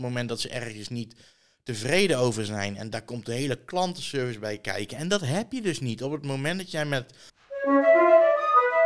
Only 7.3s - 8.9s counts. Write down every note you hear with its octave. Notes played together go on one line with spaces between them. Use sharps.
C#5
C#4
E5
F4
E5
D5
D#6
B4
E5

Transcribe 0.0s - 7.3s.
moment dat ze ergens niet tevreden over zijn. En daar komt de hele klantenservice bij kijken. En dat heb je dus niet. Op het moment dat jij met